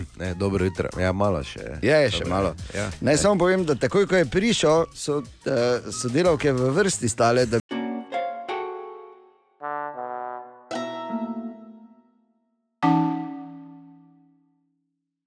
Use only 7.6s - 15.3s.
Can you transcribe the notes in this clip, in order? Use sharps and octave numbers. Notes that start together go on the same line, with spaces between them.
A#3 C#4 D4 F#4
C5 C#5 F5
F#4 G#4 A4 G5
D3
B2
B2 E4 E5 F#5 A#5
A3 A#3 E6
E3 C#4 D#4 F#5 A5 D6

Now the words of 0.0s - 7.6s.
ne, dobro jutro. Ja, malo še. Je, je še malo. Ja. Naj samo povem, da takoj, ko je prišel, so uh, sodelavke v vrsti stale, da